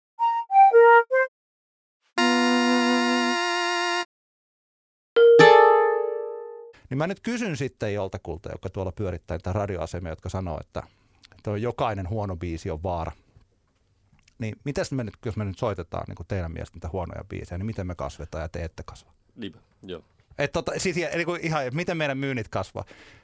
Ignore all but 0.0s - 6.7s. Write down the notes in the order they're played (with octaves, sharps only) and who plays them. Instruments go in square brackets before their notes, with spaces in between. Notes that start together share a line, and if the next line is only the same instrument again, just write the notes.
[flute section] A#5
G5
A#4
C5
[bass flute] B3 [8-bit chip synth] F4 A#5
[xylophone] A#4
[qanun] G#4 A4 D5